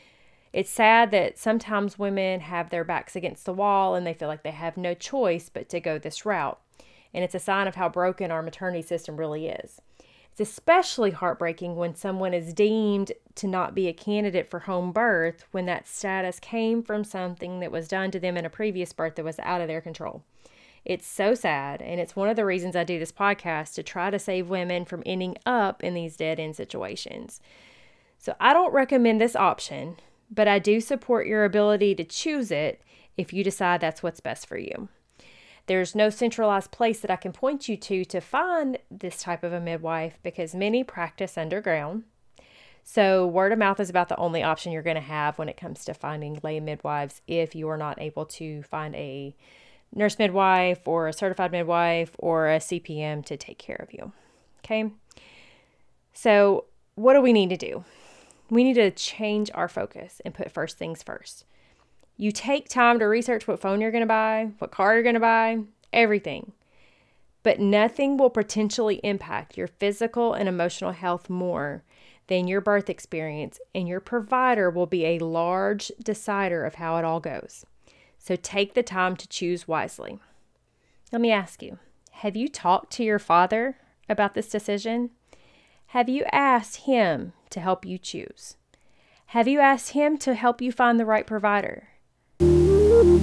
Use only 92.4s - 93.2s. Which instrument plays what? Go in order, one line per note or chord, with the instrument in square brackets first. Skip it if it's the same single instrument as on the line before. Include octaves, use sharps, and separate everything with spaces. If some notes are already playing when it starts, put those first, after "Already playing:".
Already playing: [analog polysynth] D#2 D#3 G3 [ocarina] F4
[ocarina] G4
G#4
A#4
F4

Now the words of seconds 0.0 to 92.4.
It's sad that sometimes women have their backs against the wall and they feel like they have no choice but to go this route and it's a sign of how broken our maternity system really is. It's especially heartbreaking when someone is deemed to not be a candidate for home birth when that status came from something that was done to them in a previous birth that was out of their control. It's so sad, and it's one of the reasons I do this podcast to try to save women from ending up in these dead end situations. So I don't recommend this option, but I do support your ability to choose it if you decide that's what's best for you. There's no centralized place that I can point you to to find this type of a midwife because many practice underground. So, word of mouth is about the only option you're going to have when it comes to finding lay midwives if you are not able to find a nurse midwife or a certified midwife or a CPM to take care of you. Okay. So, what do we need to do? We need to change our focus and put first things first. You take time to research what phone you're going to buy, what car you're going to buy, everything. But nothing will potentially impact your physical and emotional health more than your birth experience, and your provider will be a large decider of how it all goes. So take the time to choose wisely. Let me ask you Have you talked to your father about this decision? Have you asked him to help you choose? Have you asked him to help you find the right provider?